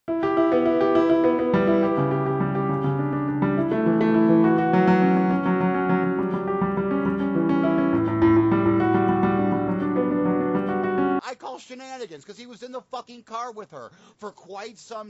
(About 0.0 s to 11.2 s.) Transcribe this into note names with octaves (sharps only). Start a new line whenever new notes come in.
E4
G4
E4
B3
E4
G4
E4
E4
B3
B3
G3
E4
G4
C#3
G4
G4
G3
G4
C#3
C#3
D4
D4
D4
G3
E4
A3
E3
A3
E4
E3
F#4
F#4
F#3
F#3
C#4
C#4
C#4
F#3
F#3
C#4
F#3
F#3
G3
G3
G4
G3
G3
C#4
G3
C#4
E3
C#4
E4
C#4
A2
A2
A2
A2
G3
A2
F#4
G3
G3
G3
D4
G3
F#3
D4
B3
D4
F#3
D4
G3
F#4
F#4
C#4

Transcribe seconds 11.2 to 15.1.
I call shenanigans because he was in the fucking car with her for quite some